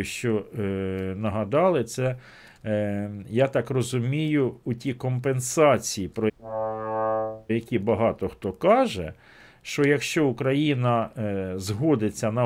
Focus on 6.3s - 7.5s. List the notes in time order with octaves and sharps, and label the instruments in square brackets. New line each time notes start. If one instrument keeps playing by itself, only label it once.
[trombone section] A2